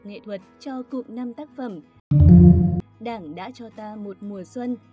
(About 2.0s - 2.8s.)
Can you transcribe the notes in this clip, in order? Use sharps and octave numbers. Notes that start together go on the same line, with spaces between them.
D3
E2
F3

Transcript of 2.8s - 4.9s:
Đảng đã cho ta một mùa xuân,